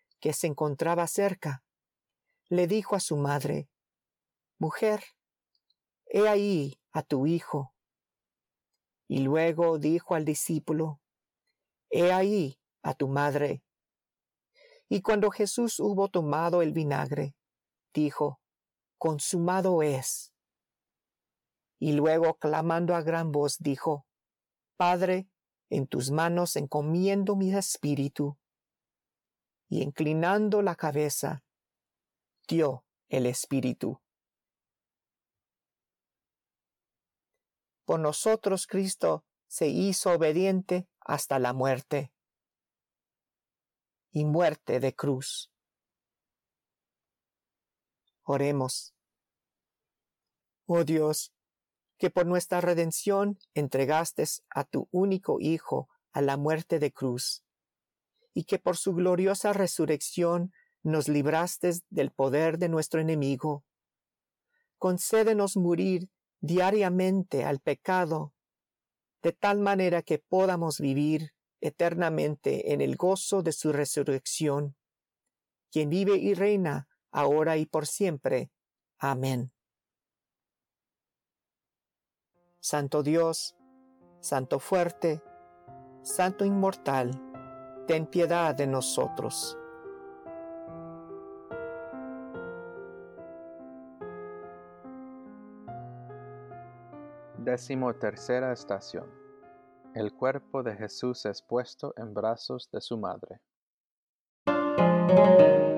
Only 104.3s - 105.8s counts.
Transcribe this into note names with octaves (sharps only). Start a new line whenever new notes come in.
D4 F4
F3 G#3
F#3
G#3
F#3
D#3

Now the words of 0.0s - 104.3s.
que se encontraba cerca, le dijo a su madre, Mujer, he ahí a tu hijo. Y luego dijo al discípulo, He ahí a tu madre. Y cuando Jesús hubo tomado el vinagre, dijo, Consumado es. Y luego, clamando a gran voz, dijo, Padre, en tus manos encomiendo mi espíritu. Y inclinando la cabeza, dio el espíritu. Por nosotros Cristo se hizo obediente hasta la muerte y muerte de cruz. Oremos. Oh Dios, que por nuestra redención entregaste a tu único Hijo a la muerte de cruz, y que por su gloriosa resurrección nos libraste del poder de nuestro enemigo. Concédenos morir diariamente al pecado, de tal manera que podamos vivir eternamente en el gozo de su resurrección, quien vive y reina ahora y por siempre. Amén. Santo Dios, Santo fuerte, Santo inmortal, ten piedad de nosotros. Décimo tercera estación. El cuerpo de Jesús es puesto en brazos de su madre.